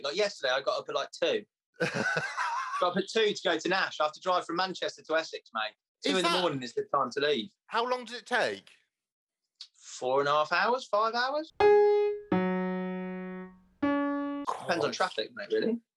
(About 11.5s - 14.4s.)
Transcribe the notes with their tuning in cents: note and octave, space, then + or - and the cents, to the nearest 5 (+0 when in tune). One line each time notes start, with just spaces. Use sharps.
G#4 -5
F#3 -5
C#4 +45